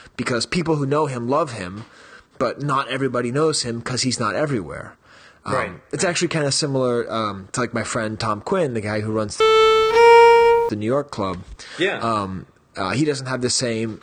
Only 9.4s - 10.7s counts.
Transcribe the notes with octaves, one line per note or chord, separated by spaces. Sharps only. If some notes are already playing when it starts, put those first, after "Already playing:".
Already playing: A4
A#4